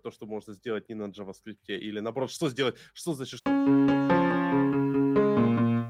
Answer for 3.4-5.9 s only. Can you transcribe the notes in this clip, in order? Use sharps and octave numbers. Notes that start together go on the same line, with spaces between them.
C#4
C#3
C#4
F3
C#4
C#3
C#3
C#3
G#3
A#2
A#2